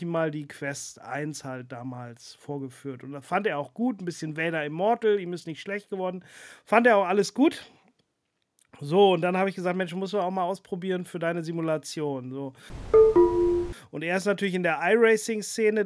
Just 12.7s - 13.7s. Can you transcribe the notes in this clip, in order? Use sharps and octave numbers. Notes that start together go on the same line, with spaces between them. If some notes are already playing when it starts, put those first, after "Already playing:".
A4
F4